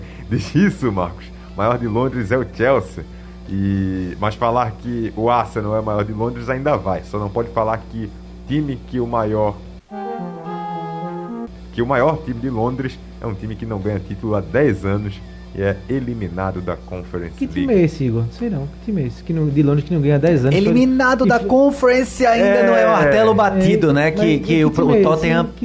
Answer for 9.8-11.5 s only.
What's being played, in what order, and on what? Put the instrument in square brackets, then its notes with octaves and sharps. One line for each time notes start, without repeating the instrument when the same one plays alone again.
[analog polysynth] G#3 [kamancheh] G4
[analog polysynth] A#3
F3
E3
[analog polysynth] F3 [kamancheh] G#4
[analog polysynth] F3
E3
F3
A#3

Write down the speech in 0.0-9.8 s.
Diz isso, Marcos. O maior de Londres é o Chelsea. E, mas falar que o Arsenal é o maior de Londres ainda vai. Só não pode falar que time que o maior